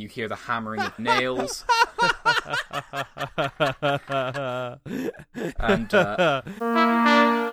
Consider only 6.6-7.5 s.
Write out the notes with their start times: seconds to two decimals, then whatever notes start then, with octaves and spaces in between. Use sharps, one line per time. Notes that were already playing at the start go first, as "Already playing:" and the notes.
Already playing: A#3
6.75 E4
7.05 D4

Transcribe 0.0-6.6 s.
you hear the hammering of nails. And, uh,